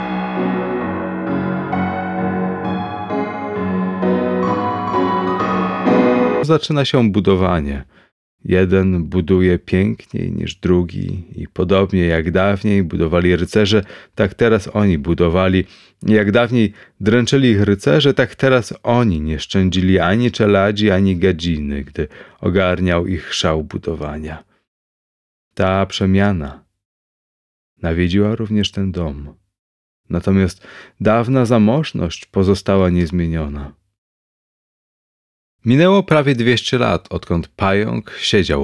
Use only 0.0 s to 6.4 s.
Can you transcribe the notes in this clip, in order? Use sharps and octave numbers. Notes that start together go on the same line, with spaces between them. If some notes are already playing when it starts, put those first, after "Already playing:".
Already playing: B1 G#5
B2 F#3 C#4
F#1
F#2 C#3
F#1 F#5
F#2 D#3
G#2 G#5
G#3 C#4
F#2
F#3 B3 D#4
C#6
G#2 B5
C#6
F#3 C#4 B5
D#6
B1 C#6
B2 G#3 B3 D#4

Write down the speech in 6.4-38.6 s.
zaczyna się budowanie. Jeden buduje piękniej niż drugi, i podobnie jak dawniej budowali rycerze, tak teraz oni budowali. Jak dawniej dręczyli ich rycerze, tak teraz oni nie szczędzili ani czeladzi, ani gadziny, gdy ogarniał ich szał budowania. Ta przemiana nawiedziła również ten dom natomiast dawna zamożność pozostała niezmieniona. Minęło prawie dwieście lat, odkąd pająk siedział